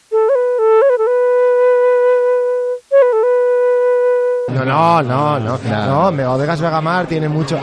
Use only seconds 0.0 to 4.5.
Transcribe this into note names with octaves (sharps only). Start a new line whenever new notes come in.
A4
C#5
B4
A4
C#5
B4
A4
B4
C#5
B4
A4
B4